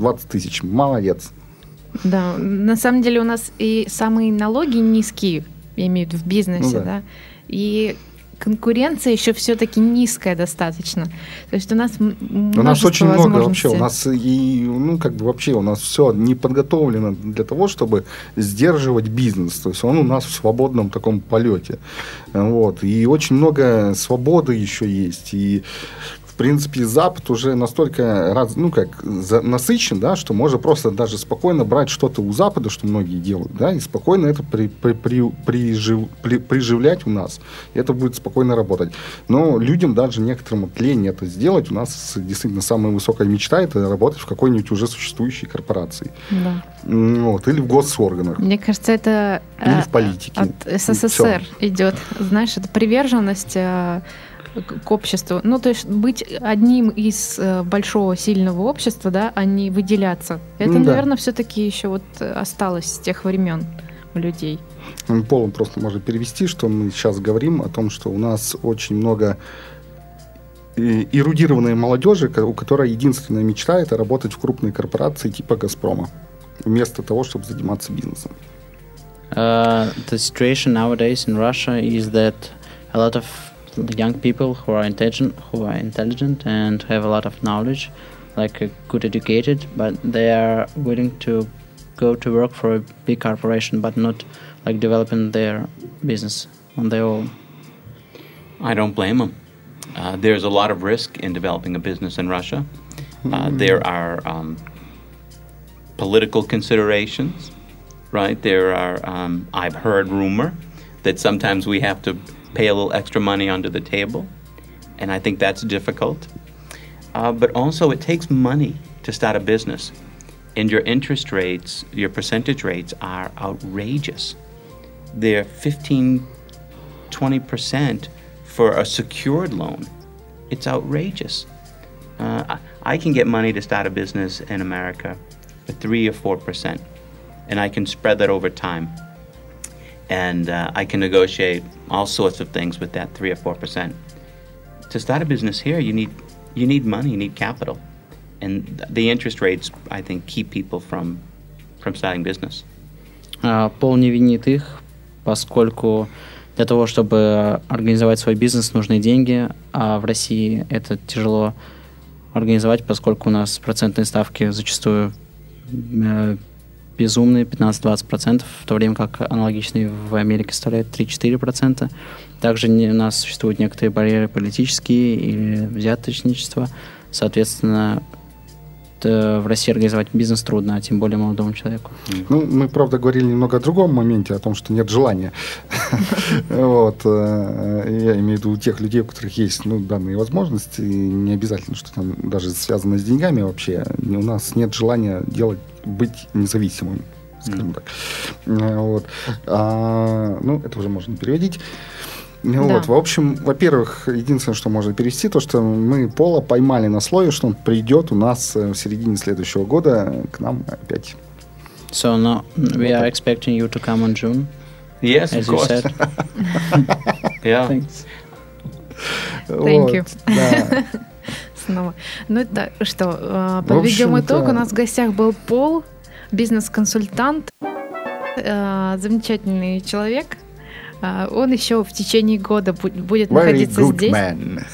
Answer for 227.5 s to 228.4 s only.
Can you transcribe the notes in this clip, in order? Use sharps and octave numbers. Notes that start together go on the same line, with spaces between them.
B3 D4 D#4 G4 G5
C#5
F#4 E5
B3 C#5 A5
C5 C#5 A5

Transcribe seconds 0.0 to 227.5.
в 20 тысяч. Молодец. Да, на самом деле у нас и самые налоги низкие, я имею в виду в бизнесе, Ну да. да. и конкуренция еще все-таки низкая достаточно. То есть у нас У нас очень много вообще. У нас и, ну, как бы вообще, у нас все не подготовлено для того, чтобы сдерживать бизнес. То есть он у нас в свободном таком полете. Вот. И очень много свободы еще есть. И принципе, Запад уже настолько раз, ну, как, за- насыщен, да, что можно просто даже спокойно брать что-то у Запада, что многие делают, да, и спокойно это при, при- при- прижив- при- приживлять у нас. И это будет спокойно работать. Но людям даже некоторым лень это сделать. У нас действительно самая высокая мечта– это работать в какой-нибудь уже существующей корпорации. Да. Вот, или в госорганах. Мне кажется, это Или э, в политике. от СССР идет. Знаешь, это приверженность э, к обществу. Ну, то есть быть одним из э, большого сильного общества, да, а не выделяться. Это, Ну да. наверное, все-таки еще вот осталось с тех времен у людей. М, Пол он просто может перевести, что мы сейчас говорим о том, что у нас очень много э, эрудированной молодежи, у которой единственная мечта– это работать в крупной корпорации типа «Газпрома», вместо того, чтобы заниматься бизнесом. Uh, the situation nowadays in Russia is that a lot of young people who are intelligent, who are intelligent and have a lot of knowledge, like uh, good educated, but they are willing to go to work for a big corporation, but not like developing their business on their own. I don't blame them. Uh, there's a lot of risk in developing a business in Russia. Uh, there are um, political considerations, right? There are, um, I've heard rumor that sometimes we have to pay a little extra money under the table, and I think that's difficult. Uh, but also, it takes money to start a business, and your interest rates, your percentage rates are outrageous. They're 15, 20% for a secured loan. It's outrageous. Uh, I can get money to start a business in America at 3 or 4%, and I can spread that over time And uh, I can negotiate all sorts of things with that 3 or 4%. To start a business here, you need, you need money, you need capital. And th- the interest rates, I think, keep people from, from starting business. А, Пол не винит их, поскольку для того, чтобы организовать свой бизнес, нужны деньги, а в России это тяжело организовать, поскольку у нас процентные ставки зачастую э, безумные, 15-20%, в то время как аналогичные в Америке составляют 3-4%. Также не- у нас существуют некоторые барьеры политические или взяточничество. Соответственно, в России организовать бизнес трудно, а тем более молодому человеку. Ну, мы, правда, говорили немного о другом моменте, о том, что нет желания. Вот. э, Я имею в виду у тех людей, у которых есть ну, данные возможности, и не обязательно, что там даже связано с деньгами вообще. У нас нет желания делать, быть независимым, скажем так. Э, Вот. А, Ну, это уже можно переводить. Ну Да. Вот, в общем, во-первых, единственное, что можно перевести, то, что мы Пола поймали на слове, что он придет у нас э, в середине следующего года к нам опять. So now we are expecting you to come in June, Yes, as of you course. said. Yeah. Thanks. Thank Вот, you. да. Снова. Ну это что, э, подведем итог. У нас в гостях был Пол, бизнес-консультант,